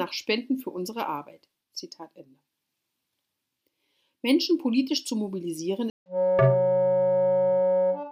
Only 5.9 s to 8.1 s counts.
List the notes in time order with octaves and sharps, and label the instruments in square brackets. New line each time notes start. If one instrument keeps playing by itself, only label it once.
[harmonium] F#3
[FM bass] C3
[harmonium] D4